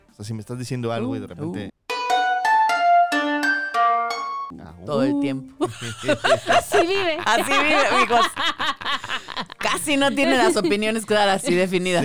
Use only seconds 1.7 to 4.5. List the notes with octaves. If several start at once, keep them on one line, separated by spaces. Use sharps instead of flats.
B4
F#5
A5
F5
D4
G6
A#3
C#6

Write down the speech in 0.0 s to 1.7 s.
O sea, si me estás diciendo algo y de repente.